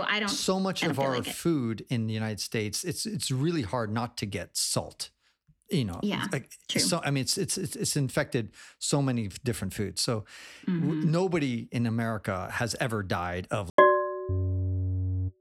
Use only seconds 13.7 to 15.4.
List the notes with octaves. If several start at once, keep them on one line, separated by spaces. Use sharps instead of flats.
F#4 D5
F#2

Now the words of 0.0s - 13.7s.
I don't. So much of our like food in the United States, it's it's really hard not to get salt you know yeah like true. so i mean it's it's it's infected so many different foods so mm-hmm. w- nobody in america has ever died of